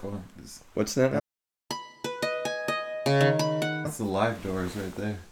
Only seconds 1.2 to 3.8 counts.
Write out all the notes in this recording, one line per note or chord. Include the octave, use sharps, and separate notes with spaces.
B5
B4
D#5
G#5
D#5
C#3
D#3
B5
F#5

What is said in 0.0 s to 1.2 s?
Oh, What's that now?